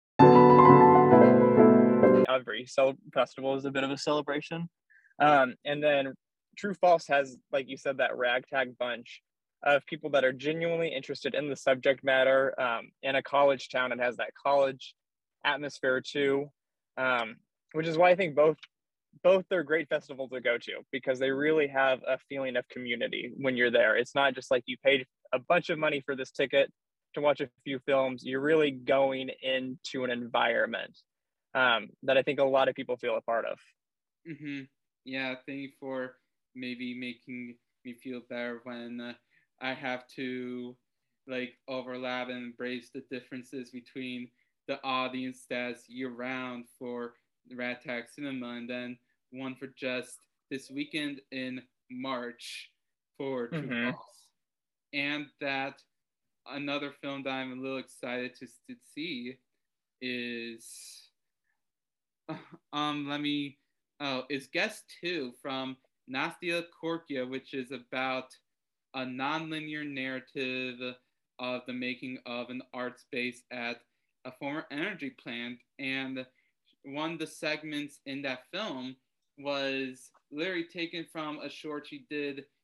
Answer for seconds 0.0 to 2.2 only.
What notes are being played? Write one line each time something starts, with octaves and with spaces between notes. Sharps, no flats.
D3 F#3 B3 A5
B5
B5
C6
D3 F#3 B3 B5
A5
F#5
B2 A3 E4 B4
C5
B4
B4
B2 A3 E4 A4
B2 G3 D4 C5